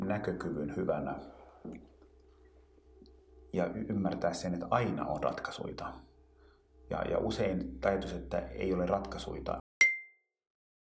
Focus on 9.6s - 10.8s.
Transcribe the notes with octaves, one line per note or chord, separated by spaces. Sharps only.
C7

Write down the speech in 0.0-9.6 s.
näkökyvyn hyvänä ja ymmärtää sen, että aina on ratkaisuita. Ja, ja usein ajatus, että ei ole ratkaisuita,